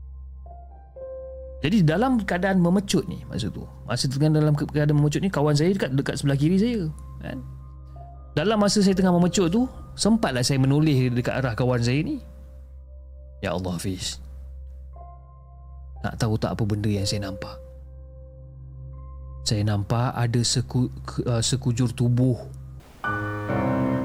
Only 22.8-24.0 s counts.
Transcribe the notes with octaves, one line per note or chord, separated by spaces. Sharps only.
G#2 D6 F#6
E1 C2 G3 C4 C#5 D5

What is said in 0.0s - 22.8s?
Jadi dalam keadaan memecut ni masa tu. Masa tengah dalam keadaan memecut ni kawan saya dekat dekat sebelah kiri saya, kan. Dalam masa saya tengah memecut tu, sempatlah saya menoleh dekat arah kawan saya ni. Ya Allah Hafiz. Nak tahu tak apa benda yang saya nampak? Saya nampak ada seku, uh, sekujur tubuh